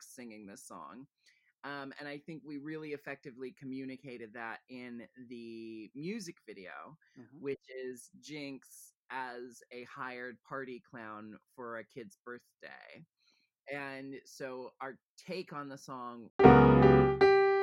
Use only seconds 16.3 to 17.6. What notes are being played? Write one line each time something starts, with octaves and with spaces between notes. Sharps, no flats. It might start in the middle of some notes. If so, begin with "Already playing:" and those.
G4
C#2 C#3 F#3 B3 F#4 A#4
G4
G4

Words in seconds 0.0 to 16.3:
singing this song. Um, and I think we really effectively communicated that in the music video, mm-hmm. which is Jinkx as a hired party clown for a kid's birthday. And so our take on the song